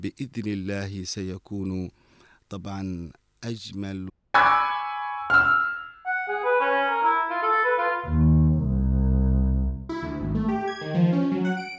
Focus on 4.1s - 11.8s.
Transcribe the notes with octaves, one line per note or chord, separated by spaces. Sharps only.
G#5 B5 C#6 D6 E6 G#6
E6 F6
F#5
G#4
B4
C#4
A#4
E4
F4
A4
B4
F4
D#2
C2
E4
D2
G#1
A3
G4
G#6
D#3
F3
C#4
F#3
F#5
D7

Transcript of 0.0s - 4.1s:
بإذن الله سيكون طبعا أجمل